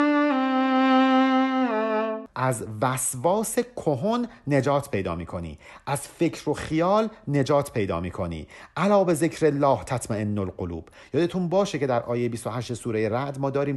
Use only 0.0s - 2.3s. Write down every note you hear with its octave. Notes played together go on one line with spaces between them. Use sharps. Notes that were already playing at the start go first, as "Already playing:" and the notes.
Already playing: D4
C4
A3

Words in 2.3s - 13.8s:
از وسواس کهن نجات پیدا می‌کنی. از فکر و خیال نجات پیدا می‌کنی. علا به ذکر الله تطمئن القلوب. یادتون باشه که در آیه 28 سوره رعد ما داریم